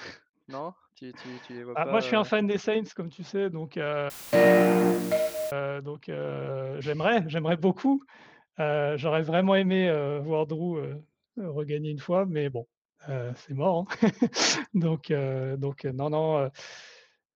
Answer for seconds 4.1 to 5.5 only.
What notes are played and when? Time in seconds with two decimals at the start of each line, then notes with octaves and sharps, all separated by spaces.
4.33 A#2 F#3 D4 F4 A#4 D5
5.12 D#5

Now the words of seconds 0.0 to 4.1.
Non? Tu tu tu les vois ah, pas, moi je suis un heu? fan des Saints comme tu sais, donc